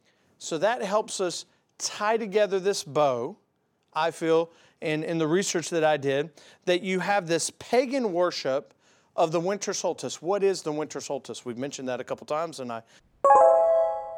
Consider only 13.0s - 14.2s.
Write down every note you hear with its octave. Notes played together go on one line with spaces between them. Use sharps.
C#5
G#5
C5
E5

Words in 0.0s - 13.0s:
So that helps us tie together this bow, I feel, in, in the research that I did, that you have this pagan worship of the winter solstice. What is the winter solstice? We've mentioned that a couple times, and I,